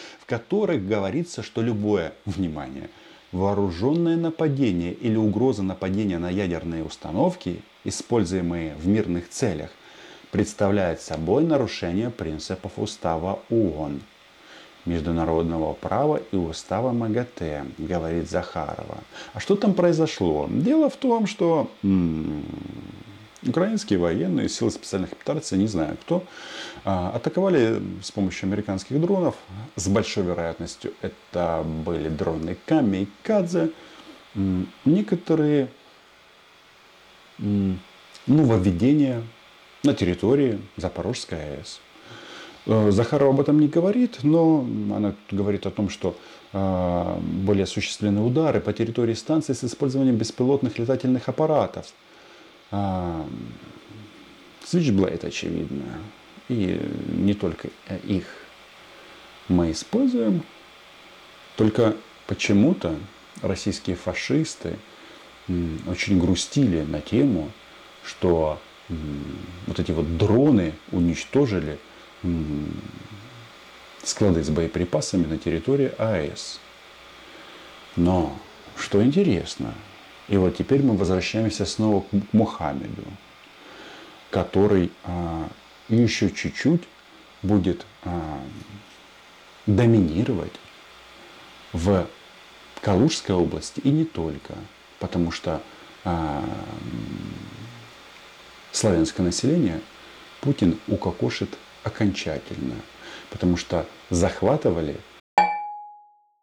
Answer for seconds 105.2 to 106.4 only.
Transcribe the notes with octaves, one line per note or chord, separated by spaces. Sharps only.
G#5